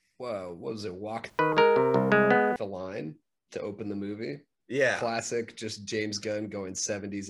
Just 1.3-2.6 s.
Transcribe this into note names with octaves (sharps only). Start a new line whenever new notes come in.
D#3 B4
G#3 A#4
C3
C2
G#3
B3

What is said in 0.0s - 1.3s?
whoa, what was it? Walk